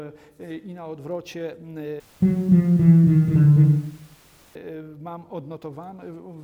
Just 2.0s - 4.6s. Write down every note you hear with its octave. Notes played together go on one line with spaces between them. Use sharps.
F#3
F3
E3
D#3
D#3
D3
D#3